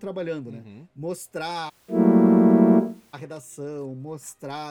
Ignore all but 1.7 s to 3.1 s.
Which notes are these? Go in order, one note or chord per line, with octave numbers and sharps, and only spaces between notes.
F#3 G3 A3 A#3 E4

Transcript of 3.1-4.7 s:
a redação, mostrar